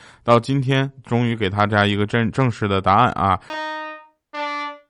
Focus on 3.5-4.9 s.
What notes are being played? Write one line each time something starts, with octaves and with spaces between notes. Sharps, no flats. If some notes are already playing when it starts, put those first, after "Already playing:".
Already playing: D#4
D4